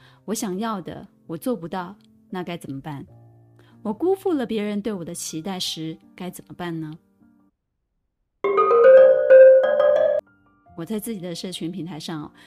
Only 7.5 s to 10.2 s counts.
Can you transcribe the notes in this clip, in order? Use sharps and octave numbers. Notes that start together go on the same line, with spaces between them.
G4
A4
A#4
C5
D5
C5
D5
D5
D#5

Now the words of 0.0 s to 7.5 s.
我想要的我做不到，那该怎么办？我辜负了别人对我的期待时，该怎么办呢？